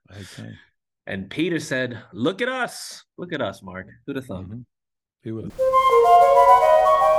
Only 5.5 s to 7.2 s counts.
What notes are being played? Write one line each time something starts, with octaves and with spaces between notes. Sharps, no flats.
C5
C6
A#4
F5
C#5
B5
F#5
D#5
C#6
G5